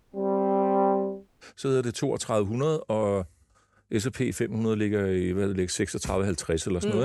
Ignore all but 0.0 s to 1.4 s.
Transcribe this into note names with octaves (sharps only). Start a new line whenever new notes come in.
G3 C4